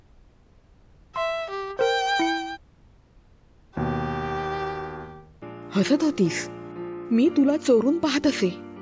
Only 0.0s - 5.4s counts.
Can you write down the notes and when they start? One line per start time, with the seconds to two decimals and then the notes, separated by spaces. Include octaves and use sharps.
1.16 E5 C6
1.50 G4
1.79 A#4 C5 G5
2.19 E4 C#7
3.77 D#2 B2 G4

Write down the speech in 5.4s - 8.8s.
हसत होतीस. मी तुला चोरून पाहत असे.